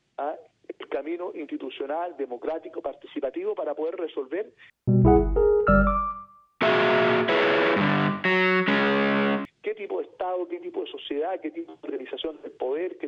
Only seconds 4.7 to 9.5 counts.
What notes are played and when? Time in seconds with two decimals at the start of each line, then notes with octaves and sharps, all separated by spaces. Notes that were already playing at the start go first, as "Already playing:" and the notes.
4.88 B2 G3
5.03 C2 E4 G#4 F#5
5.16 G1
5.36 G#4 A#4
5.67 G1 G3 D5 E6 F6
5.87 D6
6.62 A#2 F#4 G#4 E5
7.29 E4 G#4 B4 C#5
7.76 G2 D3
8.25 F#3
8.68 G#3 C#4